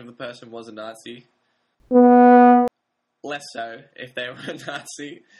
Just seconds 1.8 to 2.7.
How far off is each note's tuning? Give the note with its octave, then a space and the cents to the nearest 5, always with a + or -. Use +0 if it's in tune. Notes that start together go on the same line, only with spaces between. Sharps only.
B3 -10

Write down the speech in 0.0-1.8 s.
the person was a Nazi.